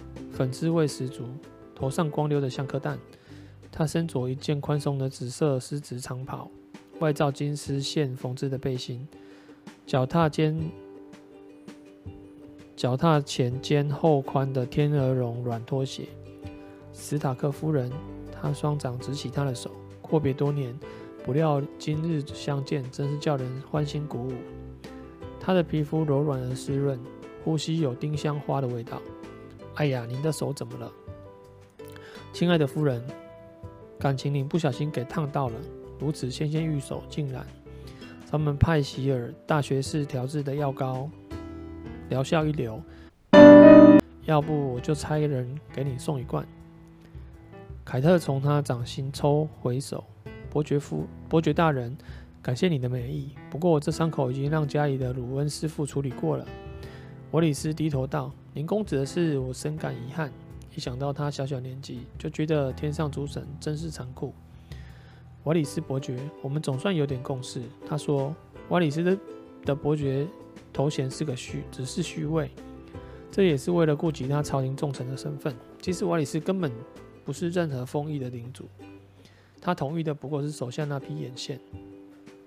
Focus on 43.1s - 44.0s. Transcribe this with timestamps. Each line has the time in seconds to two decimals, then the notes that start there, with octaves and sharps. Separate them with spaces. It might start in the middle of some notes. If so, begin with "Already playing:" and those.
43.33 B2 G3 D4 D5
43.62 D#4 D#5